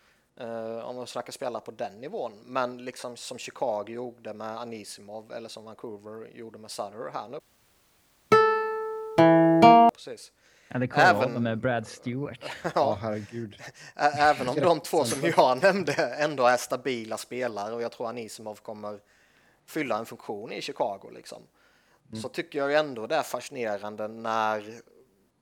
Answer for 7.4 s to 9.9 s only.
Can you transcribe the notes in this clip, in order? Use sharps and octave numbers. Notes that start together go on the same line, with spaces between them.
A4
E3
A#3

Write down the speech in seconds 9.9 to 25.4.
precis. Eller Colorado Även- med Brad Stewart. Ja, herregud. Ä- Även om de två som jag nämnde ändå är stabila spelare och jag tror Anisimov kommer fylla en funktion i Chicago liksom. Så tycker jag ju ändå det är fascinerande när,